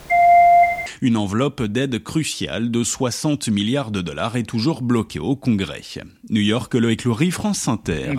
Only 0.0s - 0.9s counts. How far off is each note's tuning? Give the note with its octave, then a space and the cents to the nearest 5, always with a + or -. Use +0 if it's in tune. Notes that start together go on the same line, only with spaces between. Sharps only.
F5 -5